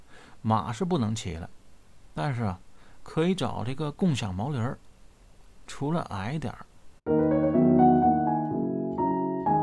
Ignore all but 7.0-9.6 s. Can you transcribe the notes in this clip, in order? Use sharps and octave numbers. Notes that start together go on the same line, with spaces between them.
D#3 A#3 D#4 A#4
B4
C#5
C#5
E2 D#3 F#3 B3 E5
F#5
D#3 A#3 E4 F#5
G#5
C#3 F#3 A#3 E4
C#3 F#3 C#4 E4 A#5
D#3 G#3 G#5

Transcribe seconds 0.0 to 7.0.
马是不能骑了，但是啊，可以找这个共享毛驴儿。除了矮点儿，